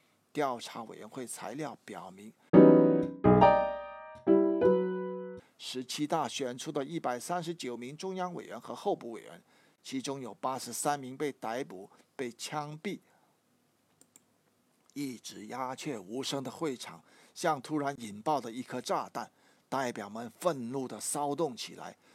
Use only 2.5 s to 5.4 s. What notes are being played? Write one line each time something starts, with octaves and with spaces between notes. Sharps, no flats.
E3 F#3 G3 B3 C#4 D#4
B1 G#4
D5 D#5 G5 A#5
G3 E4
F#3 B4